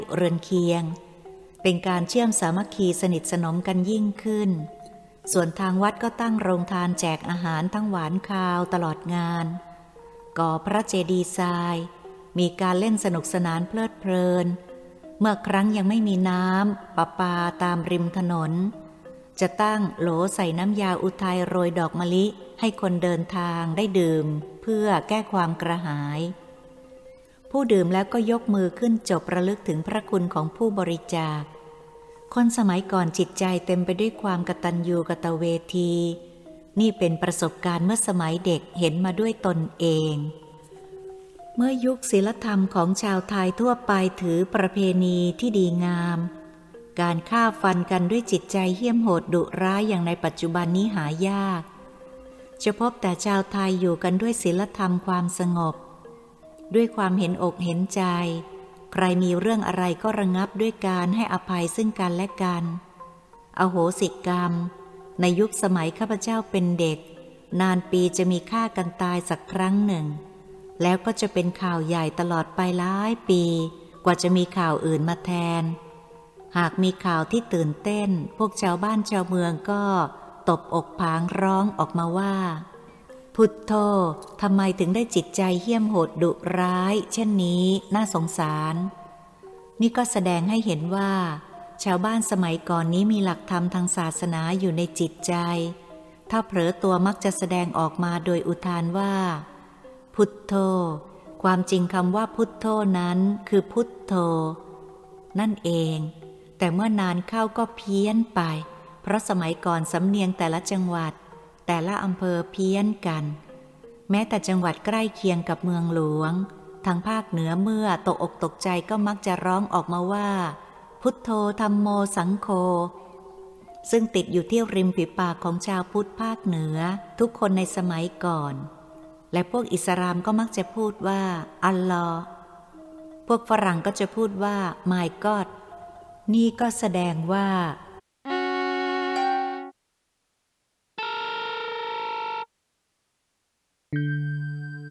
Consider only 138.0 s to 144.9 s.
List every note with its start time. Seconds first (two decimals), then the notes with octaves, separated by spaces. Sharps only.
138.26 C#4 F#4
139.16 G5
140.98 A4 A#4
143.93 D3 G6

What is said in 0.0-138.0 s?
เรือนเคียงเป็นการเชื่อมสามัคคีสนิทสนมกันยิ่งขึ้นส่วนทางวัดก็ตั้งโรงทานแจกอาหารทั้งหวานคาวตลอดงานก่อพระเจดีย์ทรายมีการเล่นสนุกสนานเพลิดเพลินเมื่อครั้งยังไม่มีน้ำประปาตามริมถนนจะตั้งโหลใส่น้ำยาอุทัยโรยดอกมะลิให้คนเดินทางได้ดื่มเพื่อแก้ความกระหายผู้ดื่มแล้วก็ยกมือขึ้นจบระลึกถึงพระคุณของผู้บริจาคคนสมัยก่อนจิตใจเต็มไปด้วยความกตัญญูกตเวทีนี่เป็นประสบการณ์เมื่อสมัยเด็กเห็นมาด้วยตนเองเมื่อยุคศิลธรรมของชาวไทยทั่วไปถือประเพณีที่ดีงามการฆ่าฟันกันด้วยจิตใจเหี้ยมโหดดุร้ายอย่างในปัจจุบันนี้หายากจะพบแต่ชาวไทยอยู่กันด้วยศิลธรรมความสงบด้วยความเห็นอกเห็นใจใครมีเรื่องอะไรก็ระงับด้วยการให้อภัยซึ่งกันและกันอโหสิกรรมในยุคสมัยข้าพเจ้าเป็นเด็กนานปีจะมีฆ่ากันตายสักครั้งหนึ่งแล้วก็จะเป็นข่าวใหญ่ตลอดไปหลายปีกว่าจะมีข่าวอื่นมาแทนหากมีข่าวที่ตื่นเต้น พวกชาวบ้านชาวเมืองก็ตบอกผางร้องออกมาว่าพุทโธทำไมถึงได้จิตใจเหี้ยมโหดดุร้าย เช่นนี้น่าสงสารนี่ก็แสดงให้เห็นว่าชาวบ้านสมัยก่อนนี้มีหลักธรรมทางศาสนาอยู่ในจิตใจถ้าเผลอตัวมักจะแสดงออกมาโดยอุทานว่าพุทโธความจริงคำว่าพุทโธนั้นคือพุทโธนั่นเองแต่เมื่อนานเข้าก็เพี้ยนไปเพราะสมัยก่อนสำเนียงแต่ละจังหวัดแต่ละอำเภอเพี้ยนกันแม้แต่จังหวัดใกล้เคียงกับเมืองหลวงทางภาคเหนือเมื่อตกอกตกใจก็มักจะร้องออกมาว่าพุทโธธรรมโมสังโฆซึ่งติดอยู่ที่ริมฝีปากของชาวพุทธภาคเหนือทุกคนในสมัยก่อนและพวกอิสลามก็มักจะพูดว่าอัลลอฮ์พวกฝรั่งก็จะพูดว่า my god นี่ก็แสดงว่า